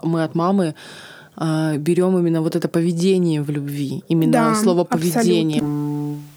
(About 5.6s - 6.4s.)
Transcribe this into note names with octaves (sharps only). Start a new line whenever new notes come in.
D3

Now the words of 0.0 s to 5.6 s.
мы от мамы берем именно вот это поведение в любви, именно да, слово поведение.